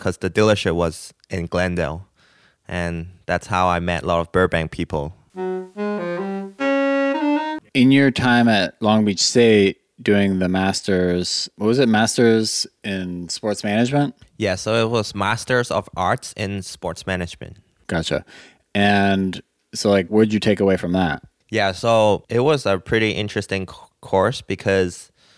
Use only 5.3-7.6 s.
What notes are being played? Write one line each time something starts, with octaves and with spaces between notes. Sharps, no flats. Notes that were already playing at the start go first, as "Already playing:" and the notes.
F#3
G#3
F3
G3
C#4
D#4
D4
D#4